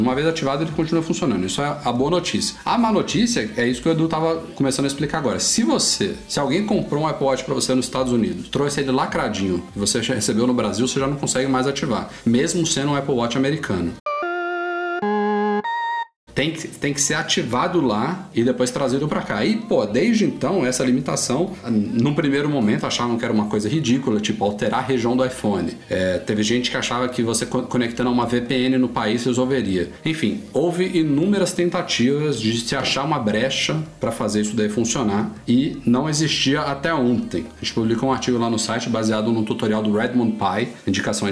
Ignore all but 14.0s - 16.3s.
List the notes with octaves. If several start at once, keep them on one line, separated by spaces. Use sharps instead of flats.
D5
F4
G#3
A#5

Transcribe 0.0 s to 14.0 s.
Uma vez ativado, ele continua funcionando. Isso é a boa notícia. A má notícia é isso que o Edu estava começando a explicar agora. Se você, se alguém comprou um Apple Watch para você nos Estados Unidos, trouxe ele lacradinho e você recebeu no Brasil, você já não consegue mais ativar, mesmo sendo um Apple Watch americano.